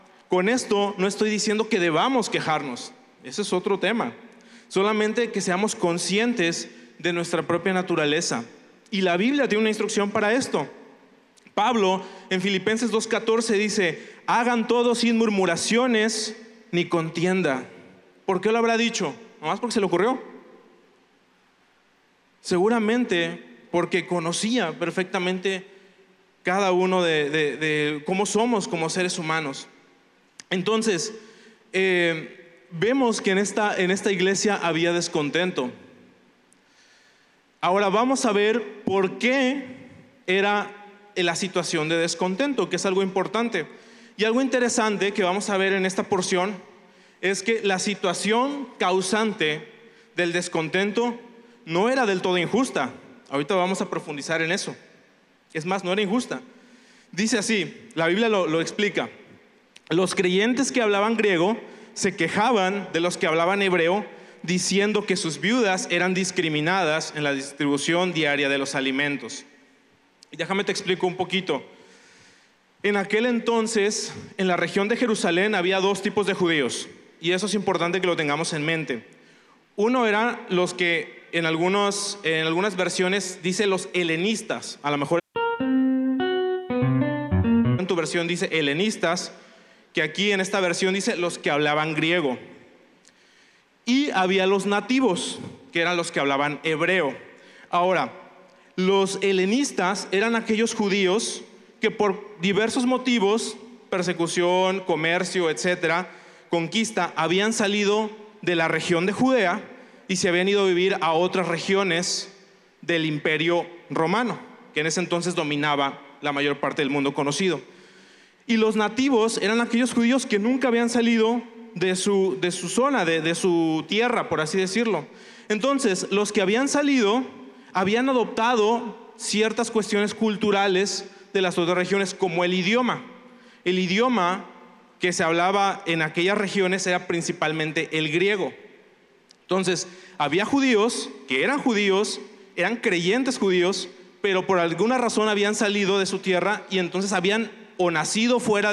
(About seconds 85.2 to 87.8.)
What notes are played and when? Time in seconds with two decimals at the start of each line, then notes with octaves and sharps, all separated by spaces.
85.36 A#4
85.60 C4
86.20 F#4
86.70 B3
86.82 C3
87.01 D4
87.31 F#2
87.44 A#3
87.65 B2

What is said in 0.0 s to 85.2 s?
con esto no estoy diciendo que debamos quejarnos, ese es otro tema. Solamente que seamos conscientes de nuestra propia naturaleza. Y la Biblia tiene una instrucción para esto. Pablo en Filipenses 2.14 dice, hagan todo sin murmuraciones ni contienda. ¿Por qué lo habrá dicho? ¿Nomás porque se le ocurrió? Seguramente porque conocía perfectamente cada uno de, cómo somos como seres humanos. Entonces, eh, vemos que en esta, en esta iglesia había descontento. Ahora vamos a ver por qué era la situación de descontento, que es algo importante. Y algo interesante que vamos a ver en esta porción es que la situación causante del descontento no era del todo injusta. Ahorita vamos a profundizar en eso. Es más, no era injusta. Dice así, la Biblia lo, explica. Los creyentes que hablaban griego se quejaban de los que hablaban hebreo, diciendo que sus viudas eran discriminadas en la distribución diaria de los alimentos. Y déjame te explico un poquito. En aquel entonces, en la región de Jerusalén había dos tipos de judíos, y eso es importante que lo tengamos en mente. Uno eran los que en, algunos, en algunas versiones dice los helenistas, a lo mejor